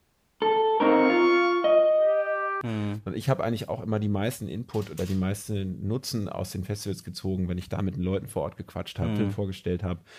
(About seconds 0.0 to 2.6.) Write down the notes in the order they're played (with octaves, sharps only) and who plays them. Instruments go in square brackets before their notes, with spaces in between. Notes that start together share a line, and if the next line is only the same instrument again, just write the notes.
[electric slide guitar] A4
[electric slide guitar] C4 D#4 A#4 [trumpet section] F5 C#6
[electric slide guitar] F4
D#5
[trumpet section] G4